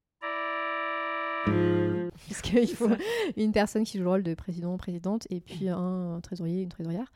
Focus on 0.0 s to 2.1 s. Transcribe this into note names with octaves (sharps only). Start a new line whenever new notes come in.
E4 D5 A#5
G#2 F3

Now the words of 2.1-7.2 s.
puisqu'il faut une personne qui joue le rôle de président, présidente, et puis un, trésorier, une trésorière.